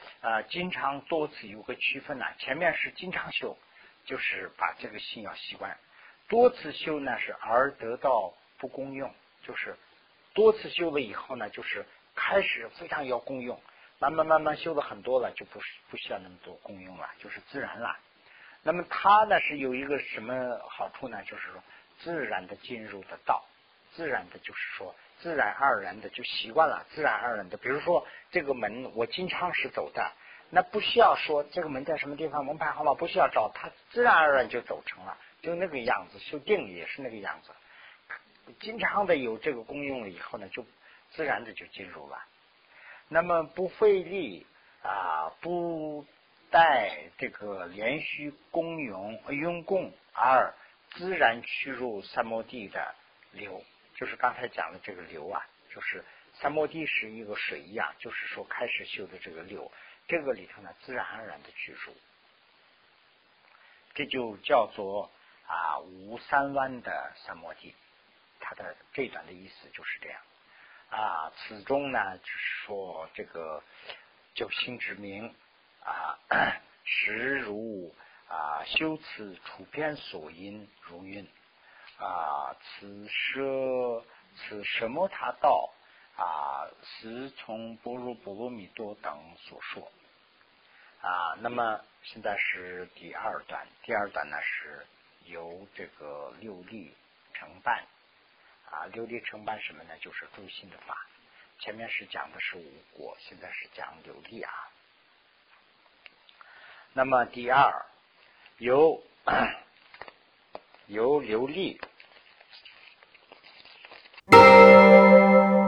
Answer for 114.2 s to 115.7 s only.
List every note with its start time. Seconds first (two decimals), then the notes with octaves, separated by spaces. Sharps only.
114.32 G3 G4 A#4 C5 A#5 E6 C7